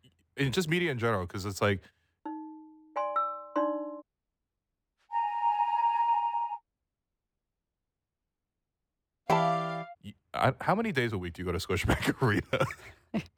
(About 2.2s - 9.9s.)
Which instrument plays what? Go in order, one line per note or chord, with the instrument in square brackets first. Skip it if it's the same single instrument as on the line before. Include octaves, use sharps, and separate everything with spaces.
[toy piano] D#4
D5 G#5 C6
E6
D4 D#4 D5 C6
[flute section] G#5 A#5
[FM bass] E3 [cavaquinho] E4 G4 D5 [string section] F5 [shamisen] G5 A5